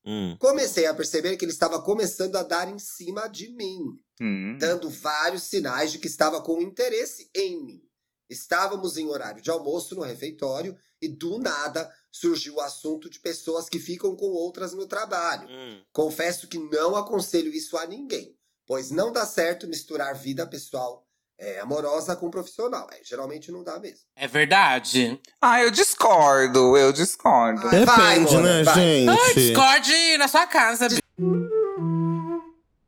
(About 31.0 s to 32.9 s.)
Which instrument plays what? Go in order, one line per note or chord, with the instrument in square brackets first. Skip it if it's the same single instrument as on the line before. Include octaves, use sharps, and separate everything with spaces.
[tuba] F3 [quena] F#4
[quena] A#4
A4
G4
[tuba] E3 [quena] E4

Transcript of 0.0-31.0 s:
Hum. Comecei a perceber que ele estava começando a dar em cima de mim Hum. dando vários sinais de que estava com interesse em mim. Estávamos em horário de almoço no refeitório e do nada surgiu o assunto de pessoas que ficam com outras no trabalho. Hum. Confesso que não aconselho isso a ninguém, pois não dá certo misturar vida pessoal é, amorosa com profissional. É, geralmente não dá mesmo. É verdade. Ah, eu discordo, eu discordo. Vai, Depende, Mona, né, vai. gente? Ai, discorde na sua casa, bicho.